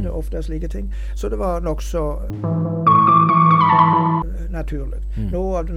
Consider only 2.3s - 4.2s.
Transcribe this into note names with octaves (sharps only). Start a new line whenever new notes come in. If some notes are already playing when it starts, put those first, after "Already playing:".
Already playing: G#2
E3
E3
A2 C#6
E3 D6
E3 C#6
G#2 C#6
B5
E3 A5
B5
E3